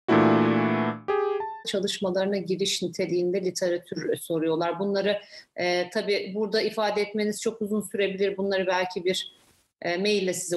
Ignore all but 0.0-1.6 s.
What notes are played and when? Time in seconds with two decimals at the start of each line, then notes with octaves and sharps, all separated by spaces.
0.08 A#2 E3 A3 D4 E4 F#4
1.08 G4 G#4
1.40 A5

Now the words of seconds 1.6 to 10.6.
çalışmalarına giriş niteliğinde literatür soruyorlar. Bunları e, tabii burada ifade etmeniz çok uzun sürebilir. Bunları belki bir e, maille size